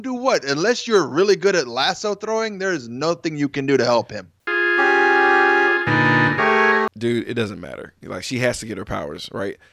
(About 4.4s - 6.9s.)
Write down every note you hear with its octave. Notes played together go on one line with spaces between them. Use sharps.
F4 G#4
C#4 G4
A#2 D3 D#4 B4 G#5
A3 G4 G#4 A#4 C#5